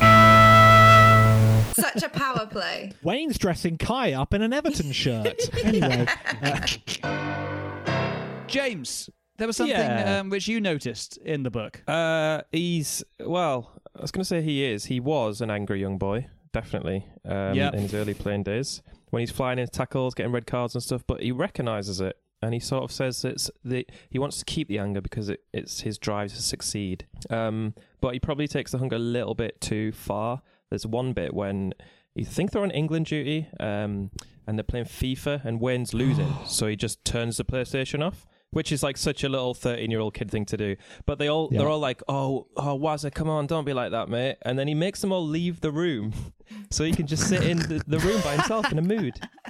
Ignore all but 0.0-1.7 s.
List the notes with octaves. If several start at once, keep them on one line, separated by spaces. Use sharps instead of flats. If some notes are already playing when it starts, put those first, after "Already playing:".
A2 E5